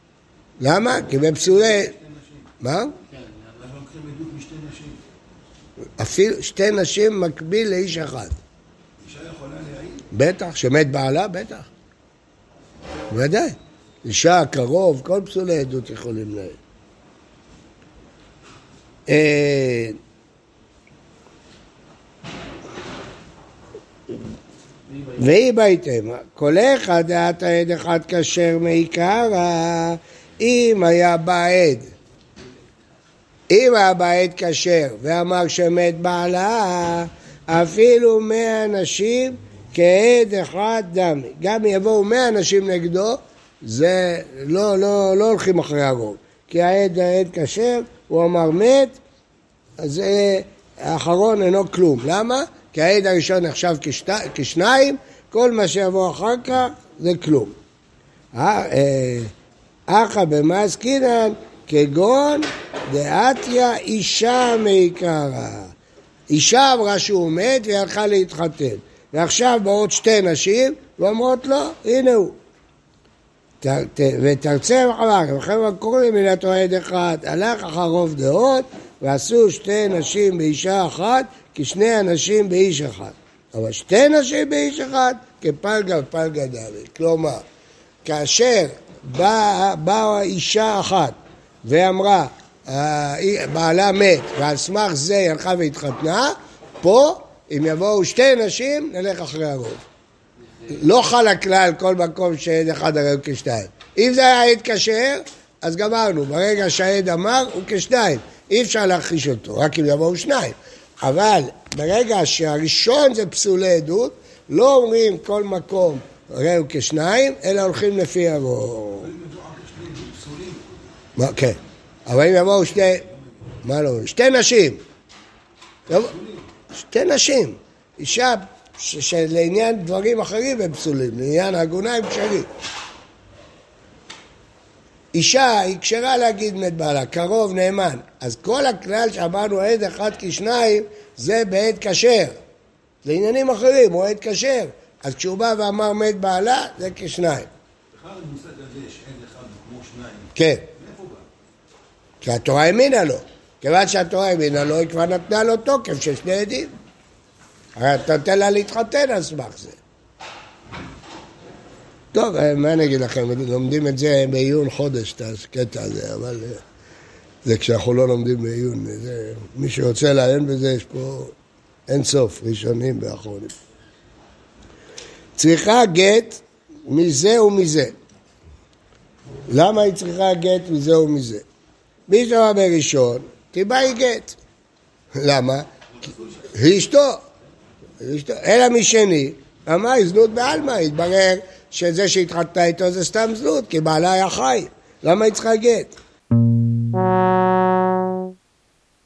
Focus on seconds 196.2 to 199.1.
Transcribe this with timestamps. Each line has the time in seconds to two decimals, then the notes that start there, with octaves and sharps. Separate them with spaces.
196.31 A#2
196.95 F#3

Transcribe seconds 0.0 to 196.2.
למה? כי בפסולי... מה? אפילו שתי נשים מקביל לאיש אחד. בטח, שמת בעלה, בטח. בוודאי. אישה, קרוב, כל פסולי עדות יכולים להעיד. אה, והיא בהתאמה, כל אחד דעת העד אחד כשר מעיקרא, אם היה בא עד, אם היה בא עד כשר ואמר שמת בעלה, אפילו מאה אנשים כעד אחד דמי. גם יבואו מאה אנשים נגדו, זה לא, לא, לא הולכים אחרי הרוב. כי העד העד כשר, הוא אמר מת, אז האחרון אינו כלום. למה? כי העד הראשון נחשב כשת... כשניים, כל מה שיבוא אחר כך זה כלום. אה, אה, אחא במסקינן כגון דעתיה אישה מעיקרא. אישה אמרה שהוא מת והיא הלכה להתחתן. ועכשיו באות שתי נשים ואומרות לו, הנה הוא. ותרצה וחבר, וחבר'ה קוראים מן התועד אחד, הלך אחר רוב דעות ועשו שתי נשים באישה אחת כשני אנשים באיש אחד. אבל שתי נשים באיש אחד כפלגה ופלגה ד'. כלומר, כאשר באה בא אישה אחת ואמרה, בעלה מת, ועל סמך זה היא הלכה והתחתנה, פה, אם יבואו שתי נשים, נלך אחרי הרוב. לא חל הכלל כל מקום שעד אחד הרי הוא כשתיים. אם זה היה עד כשר, אז גמרנו. ברגע שהעד אמר, הוא כשתיים. אי אפשר להכחיש אותו, רק אם יבואו שניים. אבל ברגע שהראשון זה פסולי עדות, לא אומרים כל מקום הרי הוא כשניים, אלא הולכים לפי הרוב. כן. אבל אם יבואו שתי... מה לא? שתי נשים. שתי נשים. אישה שלעניין דברים אחרים הם פסולים, לעניין עגונה הם כשרים. אישה היא כשרה להגיד מת בעלה, קרוב, נאמן. אז כל הכלל שאמרנו עד אחד כשניים זה בעד כשר. לעניינים אחרים הוא עד כשר. אז כשהוא בא ואמר מת בעלה זה כשניים. בכלל המושג הזה שעד אחד כמו שניים. כן. מאיפה בא? כי התורה האמינה לו. כיוון שהתורה האמינה לו, היא כבר נתנה לו תוקף של שני עדים. הרי אתה נותן לה להתחתן על סמך זה. טוב, אה, מה אני אגיד לכם, לומדים את זה בעיון חודש, את הקטע הזה, אבל אה, זה כשאנחנו לא לומדים בעיון. זה, מי שרוצה לעיין בזה, יש פה אין סוף, ראשונים ואחרונים. צריכה גט מזה ומזה. למה היא צריכה גט מזה ומזה? מי שאמר בראשון, תיבאי גט. למה? היא אשתו. אלא משני, אמר זנות בעלמא, התברר שזה שהתחתנה איתו זה סתם זנות, כי בעלה היה חי, למה היא צריכה גט?